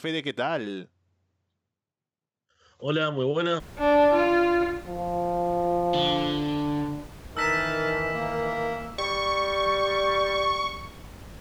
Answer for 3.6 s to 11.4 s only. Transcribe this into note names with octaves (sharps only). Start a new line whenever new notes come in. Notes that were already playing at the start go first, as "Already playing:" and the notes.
D4
F4
F3
D3
D#3 E3 D#4 A#4 A5 E6 B6 E7
A#3
G3 C#6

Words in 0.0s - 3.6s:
Fede, ¿qué tal? Hola, muy buenas.